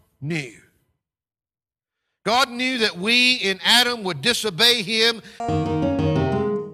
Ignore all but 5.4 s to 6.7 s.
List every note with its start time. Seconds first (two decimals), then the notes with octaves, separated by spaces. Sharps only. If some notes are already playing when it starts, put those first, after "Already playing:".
Already playing: A#3
5.48 D#3
5.66 D#3
5.82 C#4
5.99 D#3
6.15 C3
6.32 G#3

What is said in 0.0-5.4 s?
knew. God knew that we in Adam would disobey him